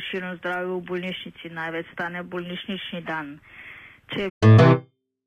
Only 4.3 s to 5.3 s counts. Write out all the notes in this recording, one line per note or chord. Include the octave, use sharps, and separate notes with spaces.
A2
C3 E3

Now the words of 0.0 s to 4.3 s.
duševnem zdravju v bolnišnici. Največ stane bolnišnični dan. Če